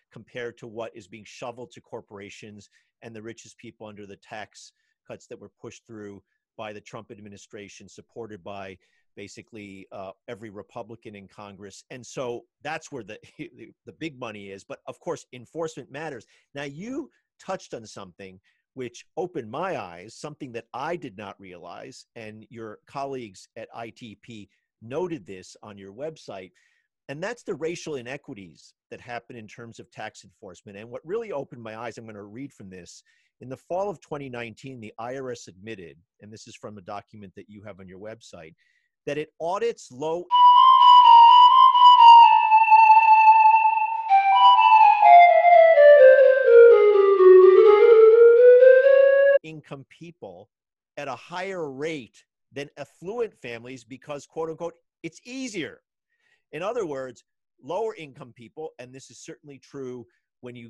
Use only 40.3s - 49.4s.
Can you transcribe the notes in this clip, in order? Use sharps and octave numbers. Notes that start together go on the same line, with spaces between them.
B5
C6
B5
A#5
B5
C6
B5
A#5
A5
G5
B5
A5
A5
G#5
F5
E5
F5
E5
D5
C5
C#5
C5
A#4
G#4
G4
F#4
G4
A4
G#4
A#4
A4
A#4
B4
C5
C#5